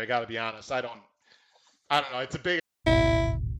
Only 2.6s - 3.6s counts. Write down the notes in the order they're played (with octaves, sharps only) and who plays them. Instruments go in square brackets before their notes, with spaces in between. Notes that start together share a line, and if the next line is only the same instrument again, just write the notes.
[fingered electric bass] D1 G#1 B2 [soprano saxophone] E4